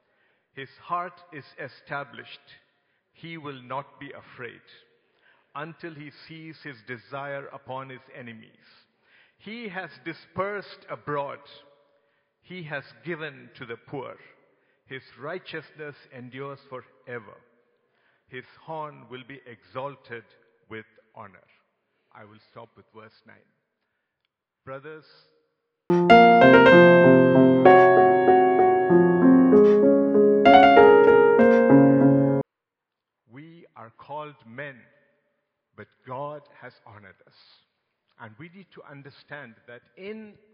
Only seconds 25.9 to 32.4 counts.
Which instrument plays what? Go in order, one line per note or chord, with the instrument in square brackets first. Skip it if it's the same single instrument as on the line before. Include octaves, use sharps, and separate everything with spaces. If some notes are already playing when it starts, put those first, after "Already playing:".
Already playing: [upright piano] F3
[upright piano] A#3 [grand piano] F5
[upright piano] C3 [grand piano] C5
[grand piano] A#4
C5
[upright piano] F3
C3
C3
[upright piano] F#4 [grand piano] C#5
[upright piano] F#4
F#4
F#4
F3
C4
G#3
C#4
G#3
[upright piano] C#4 [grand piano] F5
[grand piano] F#5
F5
[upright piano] G#4 [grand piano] A#4
[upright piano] G#4 [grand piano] A#4
[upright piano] A#3 [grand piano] C5
[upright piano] C#3
C#3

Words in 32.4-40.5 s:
we are called men, but God has honored us. And we need to understand that in